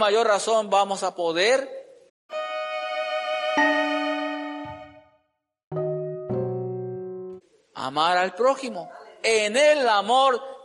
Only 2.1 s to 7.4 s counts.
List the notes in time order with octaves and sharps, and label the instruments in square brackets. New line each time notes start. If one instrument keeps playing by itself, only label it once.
[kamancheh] D#5 F#5
[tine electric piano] D4 A5 A#6
[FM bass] D#3 [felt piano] F#4 D#5
[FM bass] B2 [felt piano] F#3 G4 C5